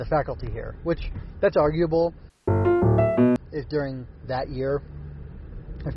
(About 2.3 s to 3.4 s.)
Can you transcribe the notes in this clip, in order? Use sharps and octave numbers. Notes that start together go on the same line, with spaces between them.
G1
F4
D1
E5
B2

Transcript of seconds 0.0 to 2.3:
the faculty here which that's arguable